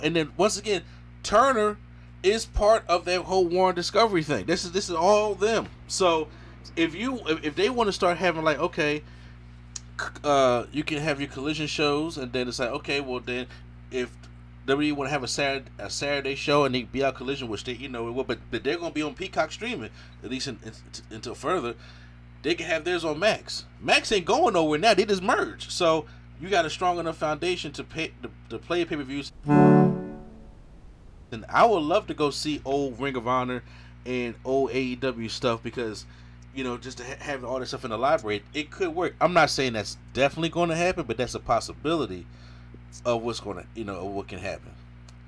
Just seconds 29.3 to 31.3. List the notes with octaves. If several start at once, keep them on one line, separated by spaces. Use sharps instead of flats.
D3 F#3 A3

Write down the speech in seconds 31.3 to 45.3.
And I would love to go see old Ring of Honor and old AEW stuff because you know just to ha- have all this stuff in the library, it could work. I'm not saying that's definitely going to happen, but that's a possibility of what's going to you know what can happen.